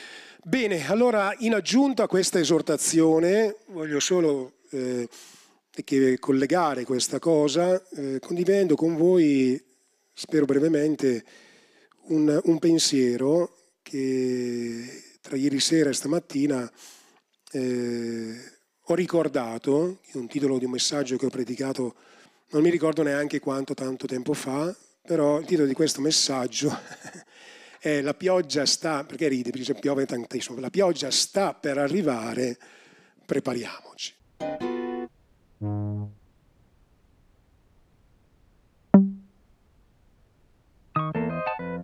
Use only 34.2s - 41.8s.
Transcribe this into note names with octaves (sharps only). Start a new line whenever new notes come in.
D2 C4 D4 B4 D#5
B3 F4 F#4 A4 B4
G#2
G3
D#3 C#6 D#6
E2 A#3 A4
C5 D#5
F#5 A5
F2 B4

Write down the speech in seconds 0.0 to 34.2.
Bene, allora in aggiunta a questa esortazione voglio solo eh, collegare questa cosa eh, condividendo con voi, spero brevemente, un, un, pensiero che tra ieri sera e stamattina eh, ho ricordato, un titolo di un messaggio che ho predicato, non mi ricordo neanche quanto tanto tempo fa, però il titolo di questo messaggio è La pioggia sta, perché ride, perché piove tantissimo, la pioggia sta per arrivare, prepariamoci.